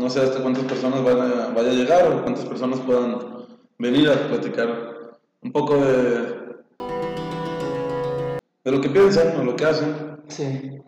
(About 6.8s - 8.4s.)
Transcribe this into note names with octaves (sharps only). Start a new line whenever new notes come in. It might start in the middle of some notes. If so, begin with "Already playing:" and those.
Already playing: G3 B3 E4
E3
E3
E3 D4
E3 E4
E3 D4
C#3 C#4
C#3
B3
C#3
E3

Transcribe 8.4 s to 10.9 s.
de lo que piensan o lo que hacen. Sí.